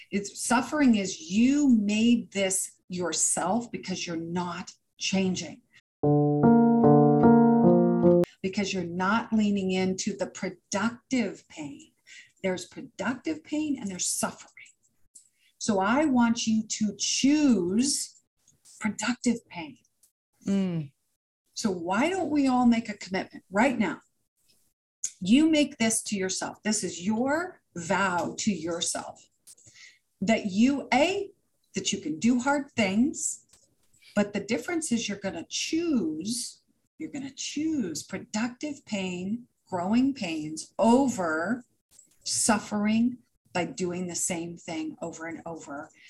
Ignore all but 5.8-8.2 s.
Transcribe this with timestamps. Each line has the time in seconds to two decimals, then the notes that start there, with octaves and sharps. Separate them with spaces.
6.03 D3
6.43 A#3
6.84 D3
7.23 A#3
7.63 F3
8.03 F3